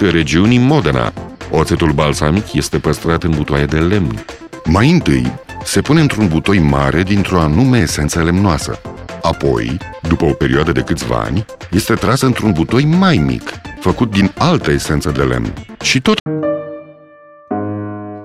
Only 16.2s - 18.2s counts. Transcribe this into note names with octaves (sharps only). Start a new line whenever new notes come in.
D#3
D5
G#2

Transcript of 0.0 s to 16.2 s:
regiunii Modena. Oțetul balsamic este păstrat în butoaie de lemn. Mai întâi, se pune într-un butoi mare dintr-o anume esență lemnoasă. Apoi, după o perioadă de câțiva ani, este tras într-un butoi mai mic, făcut din altă esență de lemn. Și tot